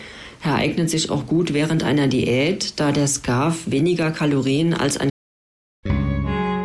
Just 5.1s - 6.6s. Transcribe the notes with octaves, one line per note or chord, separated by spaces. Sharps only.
C#2 G2 C#5
F#3 G#3 G#4